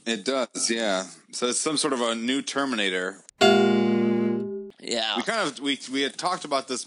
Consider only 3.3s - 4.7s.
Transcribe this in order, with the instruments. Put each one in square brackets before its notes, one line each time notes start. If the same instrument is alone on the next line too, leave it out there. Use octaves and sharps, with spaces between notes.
[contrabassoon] A#2 [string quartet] G#3 [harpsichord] F#4 F5 [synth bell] G4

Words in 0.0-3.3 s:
It does, yeah. So it's some sort of a new Terminator.